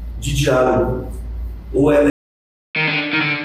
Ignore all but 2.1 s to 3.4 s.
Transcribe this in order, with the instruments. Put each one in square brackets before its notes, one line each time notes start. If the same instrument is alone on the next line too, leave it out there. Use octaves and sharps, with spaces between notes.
[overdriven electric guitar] D#3
D3
D#3
D3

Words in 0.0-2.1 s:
de diálogo. Ou ela